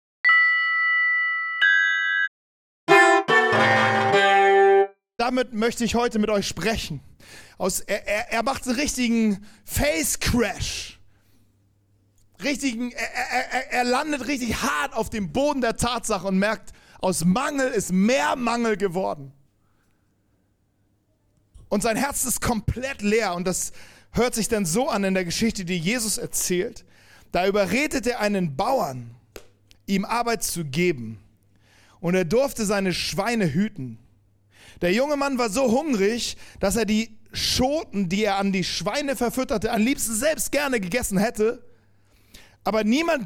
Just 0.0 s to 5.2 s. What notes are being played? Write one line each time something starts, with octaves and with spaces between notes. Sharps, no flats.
E6 B6
G6 G#6 F#7
E4 F4 G4
A#3 F#4 A4
G#2 C3
G3 G4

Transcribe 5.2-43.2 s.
damit möchte ich heute mit euch sprechen. Aus, er, er, er macht einen richtigen Face Crash. Richtigen, er, er, er landet richtig hart auf dem Boden der Tatsache und merkt, aus Mangel ist mehr Mangel geworden. Und sein Herz ist komplett leer und das, hört sich dann so an in der Geschichte, die Jesus erzählt. Da überredet er einen Bauern, ihm Arbeit zu geben. Und er durfte seine Schweine hüten. Der junge Mann war so hungrig, dass er die Schoten, die er an die Schweine verfütterte, am liebsten selbst gerne gegessen hätte. Aber niemand